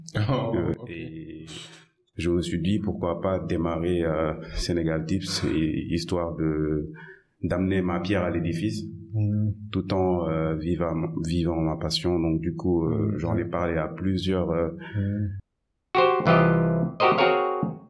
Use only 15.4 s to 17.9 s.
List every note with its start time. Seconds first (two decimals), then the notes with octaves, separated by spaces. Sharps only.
15.95 F#4 G4 C5
16.26 C2 E3 F4 G4 D#5
17.00 F#4 G4 A#4 C5 D#5
17.18 C4 F#4 G#4 A#4 C#5 F5